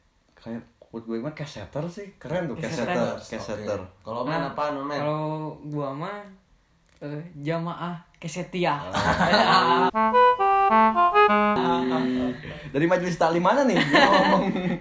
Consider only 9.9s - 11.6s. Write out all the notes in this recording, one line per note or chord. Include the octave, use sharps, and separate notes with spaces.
A3
B4
G4
A3
F4
G#4
G#3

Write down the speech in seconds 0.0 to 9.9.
kayak quote gue mah keseter sih keren tuh keseter Oke. Kalau main Nah, apaan, men? Kalau gua mah eh, jamaah kesetia.